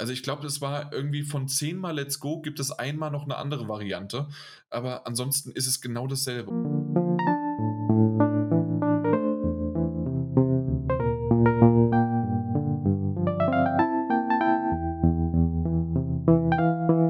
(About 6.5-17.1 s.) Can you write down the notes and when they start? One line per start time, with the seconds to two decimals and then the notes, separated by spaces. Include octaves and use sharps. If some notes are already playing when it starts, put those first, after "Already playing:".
Already playing: F3 A#3
6.65 D3
6.96 F3
7.19 A#5
7.27 D4 A5
7.59 A2
7.89 A2
8.20 D4
8.51 E3
8.82 D4
9.04 A#4
9.13 A3 C5
9.44 E2
9.75 E3
10.06 C3
10.37 C3
10.68 D2
10.90 C5
10.99 A#2 A#4
11.31 A#2
11.46 A#4
11.62 A#2
11.92 A#3 G5
12.23 G2
12.55 D3
12.86 G2
13.16 F3
13.27 D5
13.40 E5
13.48 C4 F5
13.66 G5
13.79 E4 A5
14.10 A#3 G5
14.30 A5
14.41 E4 G5
14.72 E2
15.04 E2
15.34 E2
15.65 E3
15.96 C3
16.28 E3
16.52 G5
16.58 E3 F5
16.89 E3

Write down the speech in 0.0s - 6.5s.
Also ich glaube, das war irgendwie von zehnmal let's go gibt es einmal noch eine andere Variante. Aber ansonsten ist es genau dasselbe.